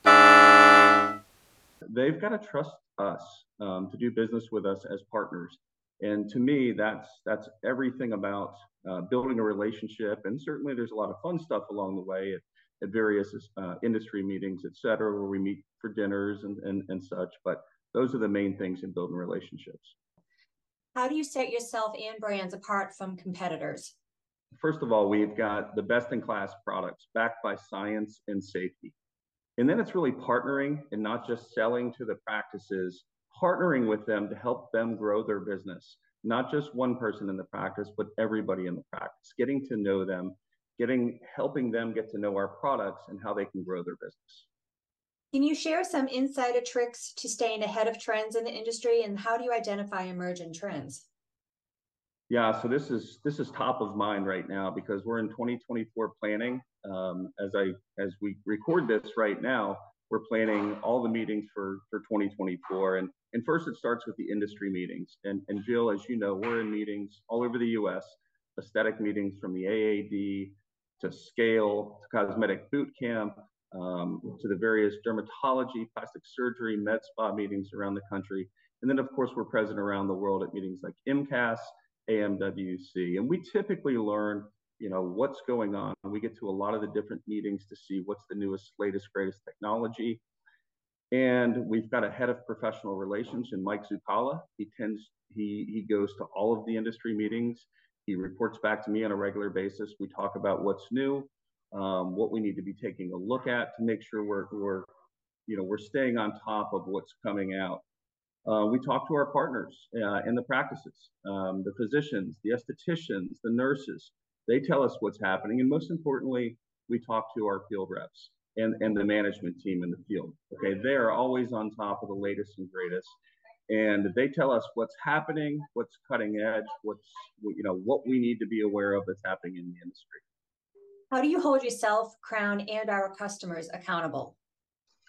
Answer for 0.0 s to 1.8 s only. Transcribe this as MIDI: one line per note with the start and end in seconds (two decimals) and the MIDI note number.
0.06 1.16 44
0.06 1.16 62
0.06 1.16 76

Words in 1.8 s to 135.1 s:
They've got to trust us um, to do business with us as partners. And to me, that's that's everything about uh, building a relationship. And certainly, there's a lot of fun stuff along the way at, at various uh, industry meetings, et cetera, where we meet for dinners and, and and such. But those are the main things in building relationships. How do you set yourself and brands apart from competitors? First of all, we've got the best in class products backed by science and safety. And then it's really partnering and not just selling to the practices partnering with them to help them grow their business, not just one person in the practice, but everybody in the practice, getting to know them, getting helping them get to know our products and how they can grow their business. Can you share some insider tricks to staying ahead of trends in the industry and how do you identify emerging trends? Yeah, so this is this is top of mind right now because we're in 2024 planning. Um, as I as we record this right now, we're planning all the meetings for for 2024, and and first, it starts with the industry meetings. And, and Jill, as you know, we're in meetings all over the US, aesthetic meetings from the AAD to scale to cosmetic boot camp um, to the various dermatology, plastic surgery, med spa meetings around the country. And then, of course, we're present around the world at meetings like IMCAS, AMWC. And we typically learn, you know, what's going on. We get to a lot of the different meetings to see what's the newest, latest, greatest technology. And we've got a head of professional relations in Mike Zukala. He tends he he goes to all of the industry meetings. He reports back to me on a regular basis. We talk about what's new, um, what we need to be taking a look at to make sure we're we're you know we're staying on top of what's coming out. Uh, we talk to our partners uh, in the practices, um, the physicians, the estheticians, the nurses. They tell us what's happening, and most importantly, we talk to our field reps and, and the management team in the field. Okay, they are always on top of the latest and greatest, and they tell us what's happening, what's cutting edge, what's you know what we need to be aware of that's happening in the industry. How do you hold yourself, Crown, and our customers accountable?